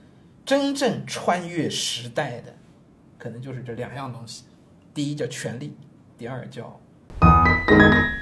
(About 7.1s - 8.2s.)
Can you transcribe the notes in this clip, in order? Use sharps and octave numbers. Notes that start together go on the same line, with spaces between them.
E2 D#6
B6
D#3 G#3 B3 A#6
G#6
A#6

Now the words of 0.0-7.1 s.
真正穿越时代的，可能就是这两样东西：第一叫权力，第二叫